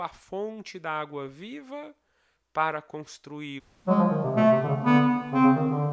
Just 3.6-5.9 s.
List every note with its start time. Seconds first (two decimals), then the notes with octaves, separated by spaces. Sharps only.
3.87 F#3 G#3
3.99 F3
4.11 D#3
4.24 C3
4.36 B2 A3
4.52 C3
4.63 D3
4.68 C#3
4.84 D3 B3
5.32 C#3 C4
5.44 C#3
5.56 D#3
5.68 D3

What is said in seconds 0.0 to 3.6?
a fonte da água viva para construir